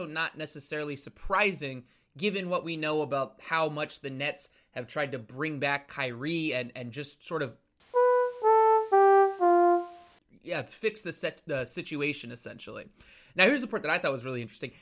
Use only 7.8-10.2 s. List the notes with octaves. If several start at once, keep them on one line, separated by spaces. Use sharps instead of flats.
B4
A4
G4
F4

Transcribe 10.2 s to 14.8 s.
yeah, fix the set the situation essentially. Now, here's the part that I thought was really interesting.